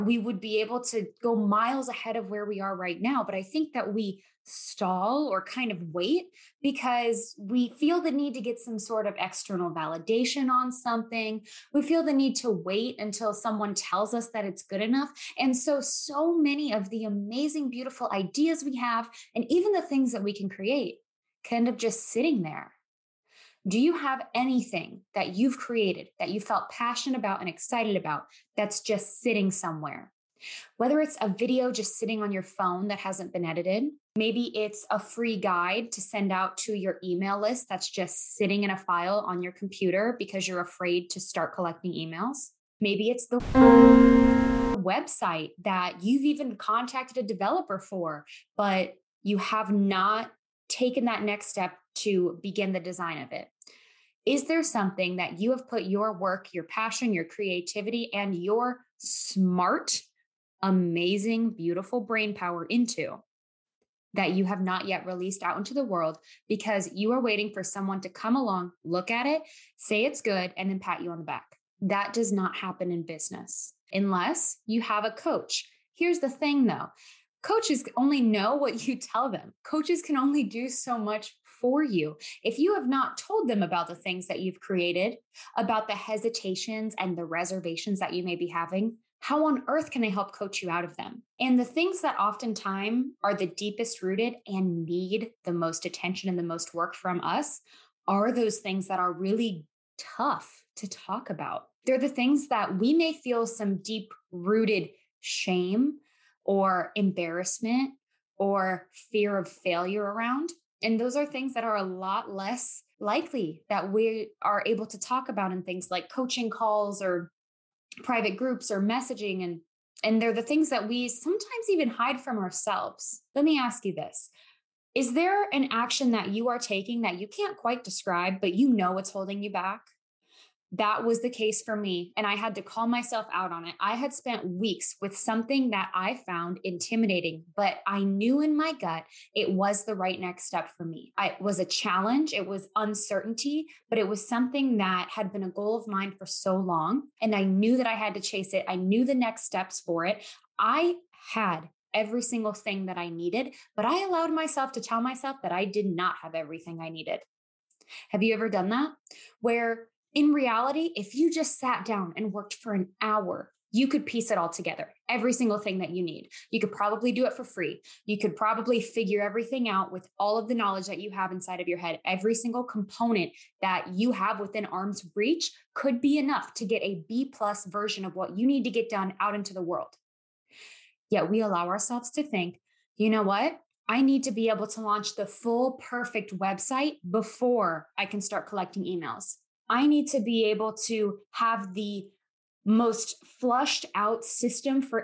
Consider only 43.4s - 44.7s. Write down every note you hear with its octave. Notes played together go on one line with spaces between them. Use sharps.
C4
A#3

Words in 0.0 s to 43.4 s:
we would be able to go miles ahead of where we are right now. But I think that we stall or kind of wait because we feel the need to get some sort of external validation on something. We feel the need to wait until someone tells us that it's good enough. And so, so many of the amazing, beautiful ideas we have, and even the things that we can create, can end up just sitting there do you have anything that you've created that you felt passionate about and excited about that's just sitting somewhere? Whether it's a video just sitting on your phone that hasn't been edited, maybe it's a free guide to send out to your email list that's just sitting in a file on your computer because you're afraid to start collecting emails. Maybe it's the